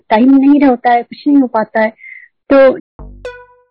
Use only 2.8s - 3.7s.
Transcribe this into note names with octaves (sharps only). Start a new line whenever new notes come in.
G1
B4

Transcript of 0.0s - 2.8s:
टाइम नहीं होता है कुछ नहीं हो पाता है। तो